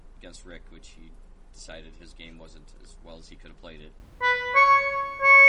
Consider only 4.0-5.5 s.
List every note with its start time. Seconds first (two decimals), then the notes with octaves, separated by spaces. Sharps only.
4.22 B4
4.55 C#5
5.22 C#5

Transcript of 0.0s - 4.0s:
against Rick, which he decided his game wasn't as well as he could have played it.